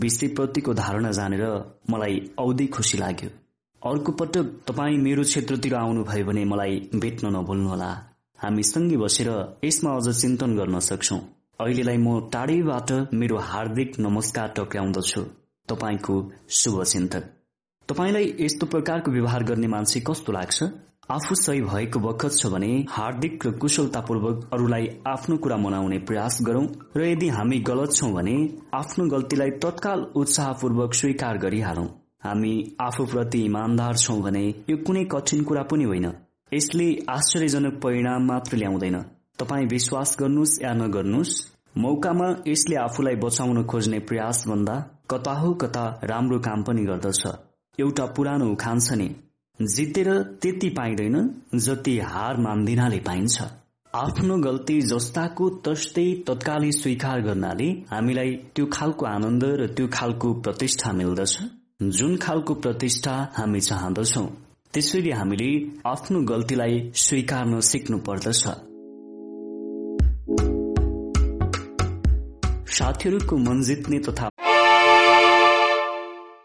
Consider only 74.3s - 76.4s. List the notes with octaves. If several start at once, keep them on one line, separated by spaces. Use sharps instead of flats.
F4 A4 D5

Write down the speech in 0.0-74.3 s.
विषयप्रतिको धारणा जानेर मलाई औधी खुसी लाग्यो। अर्को पटक तपाईँ मेरो क्षेत्रतिर आउनुभयो भने मलाई भेट्न नभुल्नुहोला। हामी सँगै बसेर यसमा अझ चिन्तन गर्न सक्छौ। अहिलेलाई म टाढैबाट मेरो हार्दिक नमस्कार टक्राउँदछु तपाईँको शुभ चिन्तक तपाईँलाई यस्तो प्रकारको व्यवहार गर्ने मान्छे कस्तो लाग्छ? आफू सही भएको बखत छ भने हार्दिक र कुशलतापूर्वक अरूलाई आफ्नो कुरा मनाउने प्रयास गरौं र यदि हामी गलत छौं भने आफ्नो गल्तीलाई तत्काल उत्साहपूर्वक स्वीकार गरिहालौं। हामी आफूप्रति इमान्दार छौं भने यो कुनै कठिन कुरा पनि होइन। यसले आश्चर्यजनक परिणाम मात्र ल्याउँदैन। तपाईँ विश्वास गर्नुहोस् या नगर्नुहोस् मौकामा यसले आफूलाई बचाउन खोज्ने प्रयास भन्दा कता हो कता राम्रो काम पनि गर्दछ। एउटा पुरानो उखान छ नि जितेर त्यति पाइँदैन जति हार मान्दिनाले पाइन्छ। आफ्नो गल्ती जस्ताको तस्तै तत्कालै स्वीकार गर्नाले हामीलाई त्यो खालको आनन्द र त्यो खालको प्रतिष्ठा मिल्दछ जुन खालको प्रतिष्ठा हामी चाहँदछौ। त्यसैले हामीले आफ्नो गल्तीलाई स्वीकार्न सिक्नु पर्दछ साथीहरूको मन जित्ने तथा